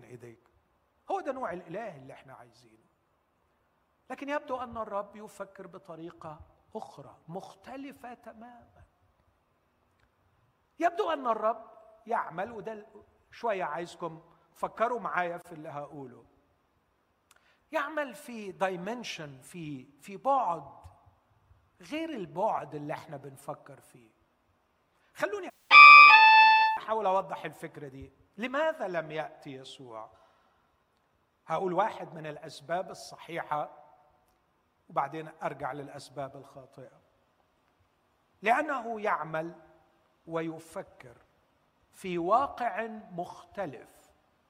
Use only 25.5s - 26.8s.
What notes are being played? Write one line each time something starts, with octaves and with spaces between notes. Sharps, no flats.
D6 D#6
A5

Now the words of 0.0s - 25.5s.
إيديك. هو ده نوع الإله اللي إحنا عايزينه. لكن يبدو أن الرب يفكر بطريقة أخرى مختلفة تماما. يبدو أن الرب يعمل وده شوية عايزكم فكروا معايا في اللي هقوله. يعمل في دايمنشن في في بعد غير البعد اللي إحنا بنفكر فيه. خلوني